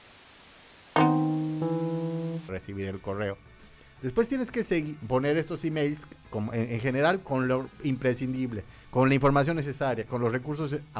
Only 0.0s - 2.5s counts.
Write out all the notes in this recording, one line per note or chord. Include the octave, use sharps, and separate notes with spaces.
D#3 B3 C4 D#4
E3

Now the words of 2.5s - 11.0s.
recibir el correo. Después tienes que seguir, poner estos emails como, en, general con lo imprescindible, con la información necesaria, con los recursos